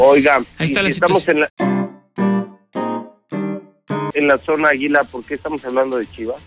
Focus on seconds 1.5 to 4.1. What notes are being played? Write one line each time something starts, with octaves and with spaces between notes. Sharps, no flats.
C3 G3 D4 F4
A#2 G3 A#3 D4
A#2 G#3 C4 D#4
D#3 G3 D4
D3 G#3 D#4